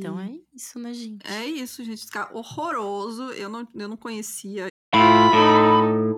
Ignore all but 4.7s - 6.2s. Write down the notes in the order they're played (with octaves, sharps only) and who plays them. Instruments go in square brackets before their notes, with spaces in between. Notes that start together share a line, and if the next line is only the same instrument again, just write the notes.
[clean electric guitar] A2 [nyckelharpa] E4 F4 [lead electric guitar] B5
[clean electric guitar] A2 [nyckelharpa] D#4 A4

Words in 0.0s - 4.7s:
Então é isso, né, gente? É isso, gente. Esse horroroso. Eu não, eu não conhecia.